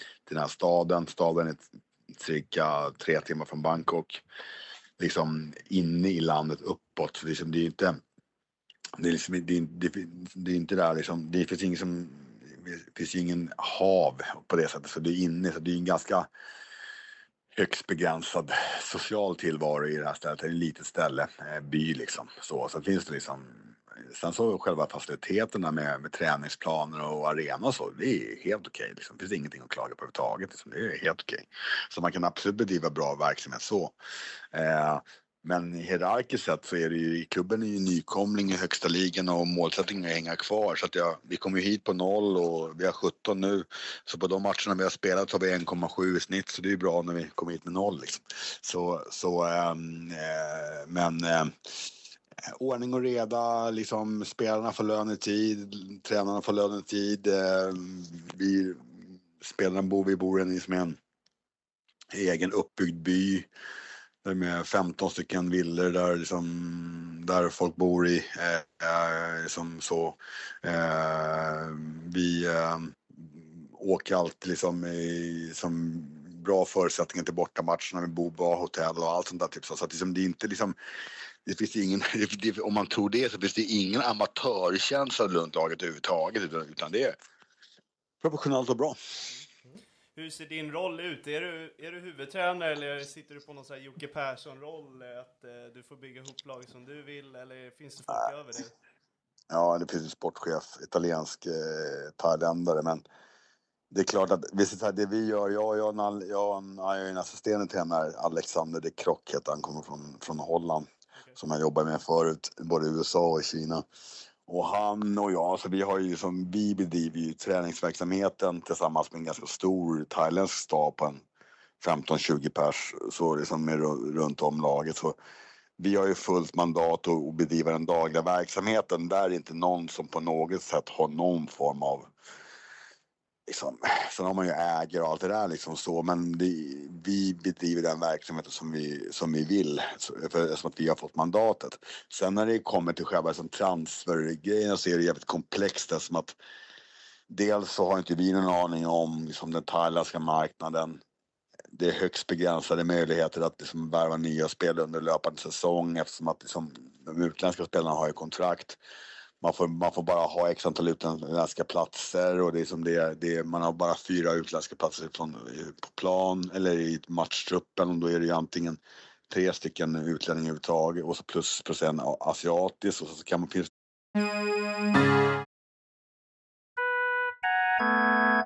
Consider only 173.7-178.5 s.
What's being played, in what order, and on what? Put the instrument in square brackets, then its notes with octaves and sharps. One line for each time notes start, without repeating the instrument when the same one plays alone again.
[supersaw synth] G#3 D#7
[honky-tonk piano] G#2 C#3 A6 [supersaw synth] G#4
[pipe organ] B4
F#5 G#5 A#5
A3 B3 G#6